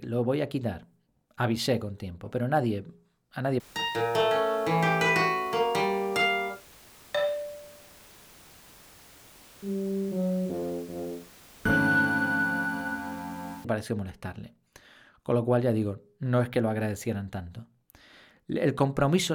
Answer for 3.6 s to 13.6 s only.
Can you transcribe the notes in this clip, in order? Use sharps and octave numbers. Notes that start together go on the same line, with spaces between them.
A#5
A#2
A3
C#4
E3
G4
B4
F#4
A#3
G3
F5
D5
G3
F#3
F2
F2
F2 G#2 D3 D#3 A3 C#4 F#6